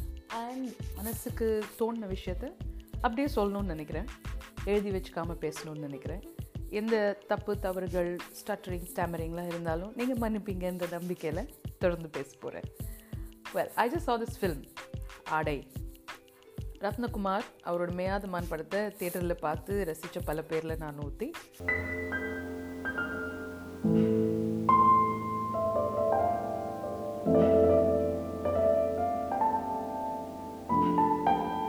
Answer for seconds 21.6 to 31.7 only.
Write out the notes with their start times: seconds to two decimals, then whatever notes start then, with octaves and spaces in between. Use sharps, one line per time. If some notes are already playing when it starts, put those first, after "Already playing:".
Already playing: F2
21.68 B6
22.12 G6
22.85 G6
22.98 F6
23.83 A2 E3 A3
24.69 C6
25.54 E5
25.76 D5
25.97 E5
26.12 G5
26.19 F5
26.33 F5
26.40 E5
26.83 D5
27.26 F2 E3 A3 E5
27.35 D5
27.42 E5
27.64 E5
27.69 D5
28.45 D5
28.55 E5
28.98 F5
29.31 G5
29.41 A5
30.69 C3 F3 A3 D4 B5
30.98 A5
31.27 G5